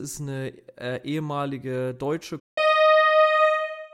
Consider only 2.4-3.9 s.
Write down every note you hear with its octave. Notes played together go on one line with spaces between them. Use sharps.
D#5